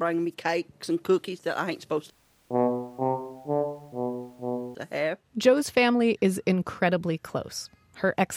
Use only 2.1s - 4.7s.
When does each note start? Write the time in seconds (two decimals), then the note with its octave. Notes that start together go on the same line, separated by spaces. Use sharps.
2.52 B2
2.99 C3
3.48 D3
3.94 B2
4.41 B2